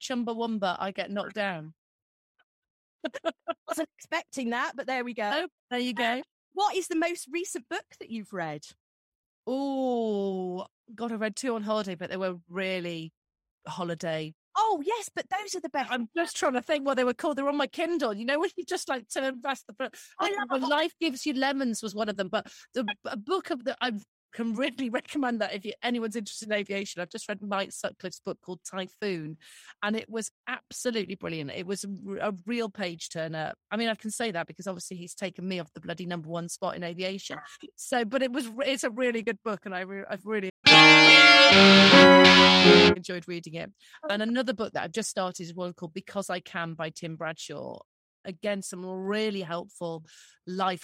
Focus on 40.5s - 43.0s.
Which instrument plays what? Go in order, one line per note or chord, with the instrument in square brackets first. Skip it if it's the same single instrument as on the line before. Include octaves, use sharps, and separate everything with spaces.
[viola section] D#3 G#5 [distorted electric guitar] D4
[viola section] C#5 F5
[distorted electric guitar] G2 D#3 [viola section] G3
[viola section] F#3 C#4 B5
[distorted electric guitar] F#2
[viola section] F3 G#3